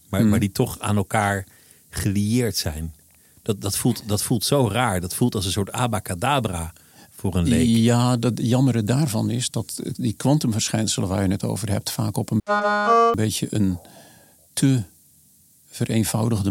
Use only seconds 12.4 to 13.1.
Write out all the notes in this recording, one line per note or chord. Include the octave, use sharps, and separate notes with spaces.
G#3
G#3
A#3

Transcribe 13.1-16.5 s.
beetje een te vereenvoudigde